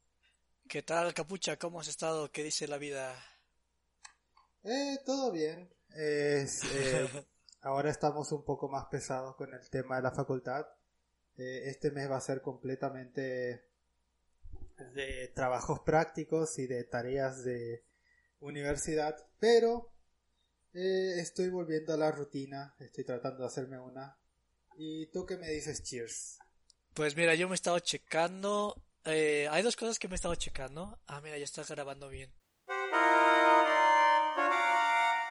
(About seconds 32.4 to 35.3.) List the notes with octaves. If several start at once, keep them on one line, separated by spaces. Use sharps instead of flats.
G4 C5 F#5
E4 F4 A#4 D#5 F#5 A#5
D#4 D5 C6
D4 F4 F#4 C#5
F5 F#5 A#5 D6